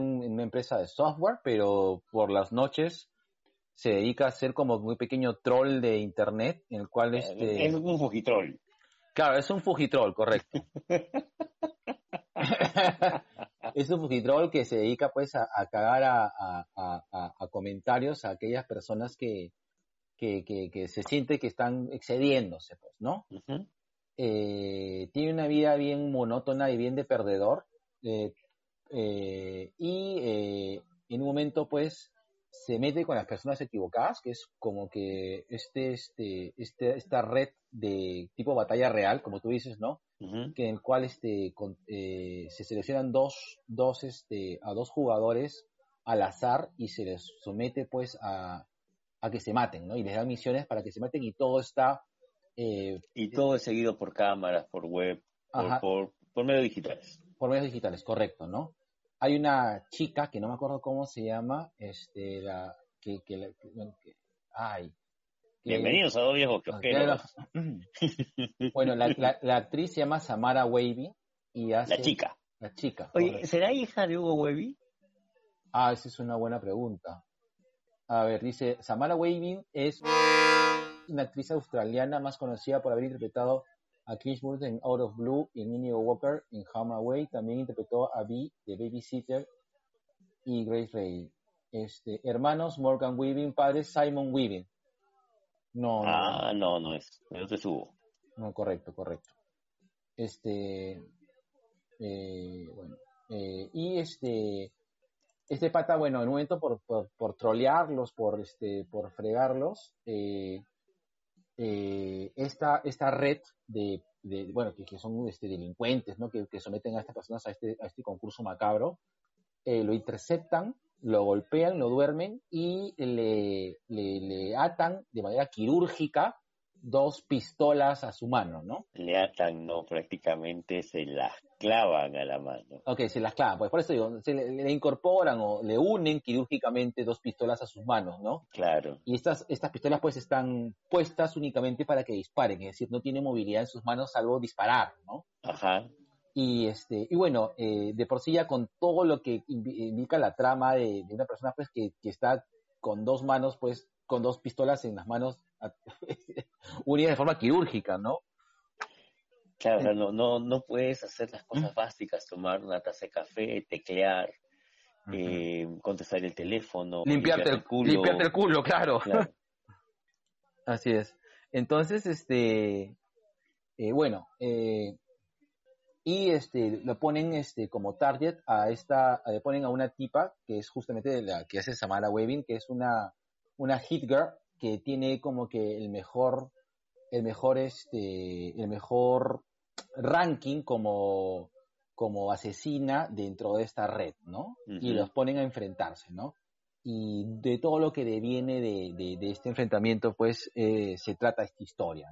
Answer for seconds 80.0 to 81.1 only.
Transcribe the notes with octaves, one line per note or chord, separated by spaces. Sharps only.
D#3 A#3 B4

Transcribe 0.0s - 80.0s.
un- en una empresa de software, pero por las noches se dedica a ser como un pequeño troll de internet, en el cual este... Es un fujitrol. Claro, es un fujitrol, correcto. es un fujitrol que se dedica pues a, a cagar a, a- a- comentarios a aquellas personas que, que, que, que se siente que están excediéndose, pues, ¿no? Ujú. eh, tiene una vida bien monótona y bien de perdedor. eh, eh, y eh, en un momento, pues, se mete con las personas equivocadas, que es como que este, este, este, esta red de tipo batalla real, como tú dices, ¿no? Que en el cual este, con- eh, se seleccionan dos, dos, este, a dos jugadores al azar y se les somete, pues, a, a que se maten, ¿no? Y les dan misiones para que se maten y todo está eh, Y todo es seguido por cámaras, por web, por, por, por medios digitales. por medios digitales, correcto, ¿no? Hay una chica que no me acuerdo cómo se llama, este, la, que, que, la- que- que- ay. que- Bienvenidos a dos viejos bueno, la, la- la actriz se llama Samara Wavy y hace... La chica. La chica. Oye, correcto. ¿será hija de Hugo Webby? Ah, esa es una buena pregunta. A ver, dice, Samara Weaving es